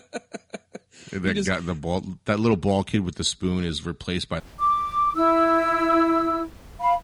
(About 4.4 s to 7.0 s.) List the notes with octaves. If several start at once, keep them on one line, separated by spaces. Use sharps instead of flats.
D6
E4 E6
F5 B5